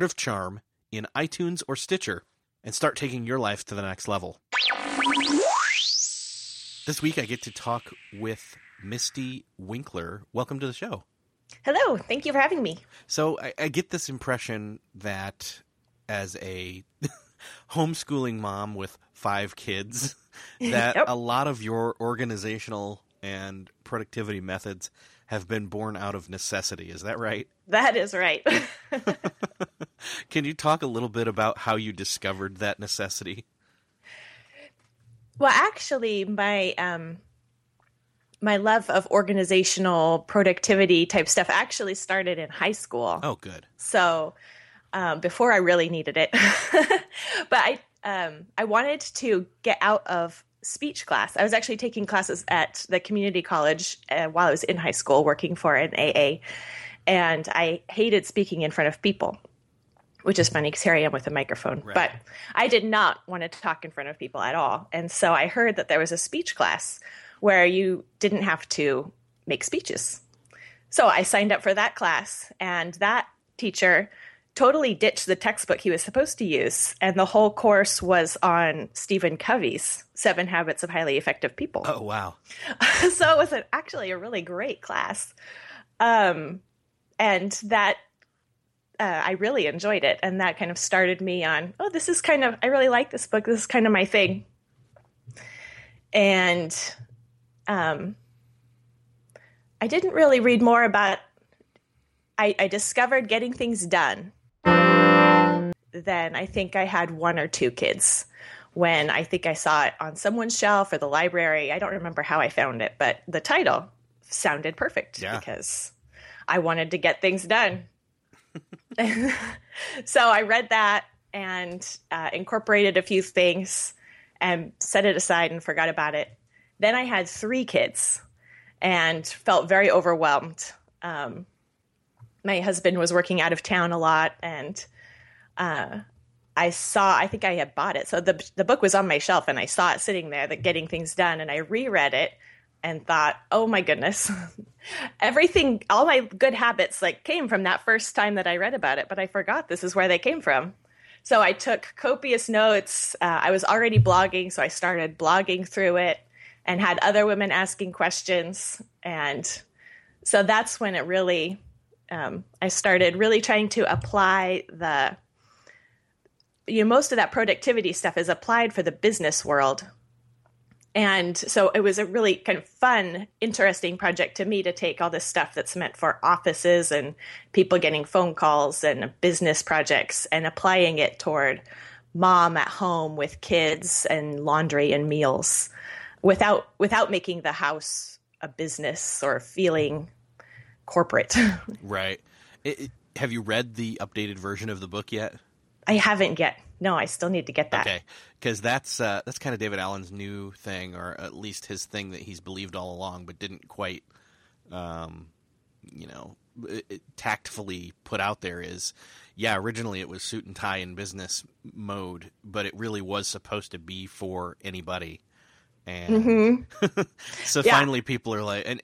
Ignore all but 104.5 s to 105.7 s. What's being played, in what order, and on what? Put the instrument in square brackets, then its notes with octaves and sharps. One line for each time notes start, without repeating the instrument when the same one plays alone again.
[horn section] G2 D4 [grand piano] F3 [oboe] C4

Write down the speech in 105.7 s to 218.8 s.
Then I think I had one or two kids when I think I saw it on someone's shelf or the library. I don't remember how I found it, but the title sounded perfect Yeah. because I wanted to get things done. so I read that and uh, incorporated a few things and set it aside and forgot about it. Then I had three kids and felt very overwhelmed. Um, my husband was working out of town a lot, and uh, I saw. I think I had bought it, so the the book was on my shelf, and I saw it sitting there, that getting things done, and I reread it and thought, oh my goodness, everything, all my good habits like came from that first time that I read about it, but I forgot this is where they came from. So I took copious notes. Uh, I was already blogging, so I started blogging through it and had other women asking questions. And so that's when it really, um, I started really trying to apply the, you know, most of that productivity stuff is applied for the business world. And so it was a really kind of fun, interesting project to me to take all this stuff that's meant for offices and people getting phone calls and business projects and applying it toward mom at home with kids and laundry and meals without without making the house a business or feeling corporate. right. It, it, have you read the updated version of the book yet? I haven't yet. No, I still need to get that. Okay, because that's uh, that's kind of David Allen's new thing, or at least his thing that he's believed all along, but didn't quite, um, you know, tactfully put out there. Is yeah, originally it was suit and tie in business mode, but it really was supposed to be for anybody. And mm-hmm. so yeah. finally, people are like, and